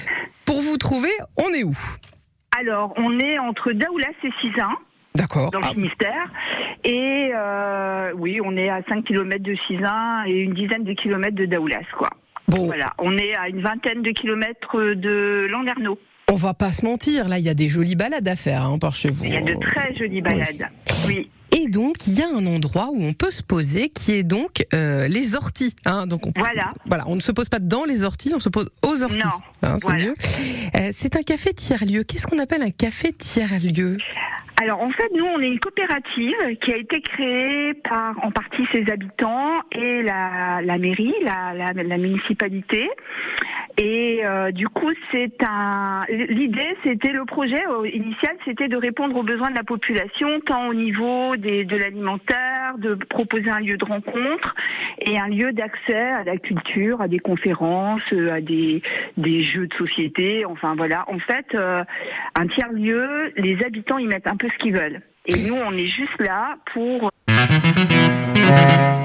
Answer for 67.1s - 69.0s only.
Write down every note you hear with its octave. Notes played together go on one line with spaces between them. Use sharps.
A2
B2
D#3
E3
F#3
B2 E3
G#3
C#3 F#3
E3
E3